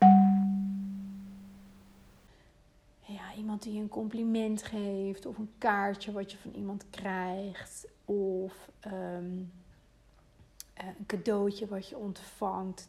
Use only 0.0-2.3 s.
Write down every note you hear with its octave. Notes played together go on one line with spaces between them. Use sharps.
G3 F#5